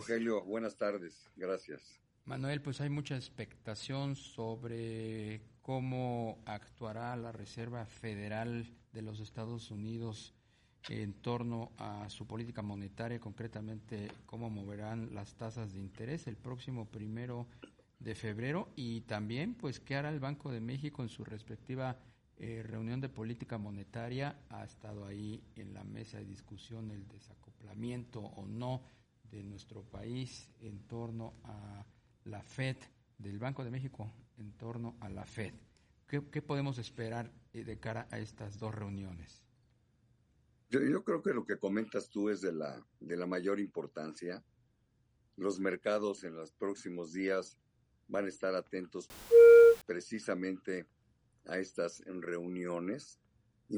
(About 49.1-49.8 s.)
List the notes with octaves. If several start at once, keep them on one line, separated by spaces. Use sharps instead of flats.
A#4